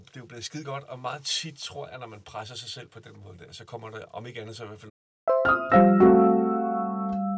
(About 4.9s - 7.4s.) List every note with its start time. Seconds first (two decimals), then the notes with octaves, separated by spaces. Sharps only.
5.28 C5 E5
5.45 D#6 F6
5.72 F3 G3 C5 F5 E6 A#6
6.00 A3 C4 F#4